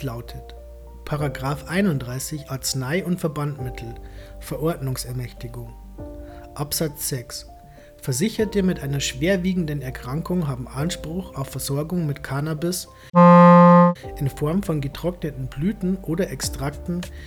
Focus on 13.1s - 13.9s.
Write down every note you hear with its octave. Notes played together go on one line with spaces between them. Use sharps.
F3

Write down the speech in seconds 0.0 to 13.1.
lautet: Paragraph 31 Arznei- und Verbandmittel Verordnungsermächtigung Absatz 6 Versicherte mit einer schwerwiegenden Erkrankung haben Anspruch auf Versorgung mit Cannabis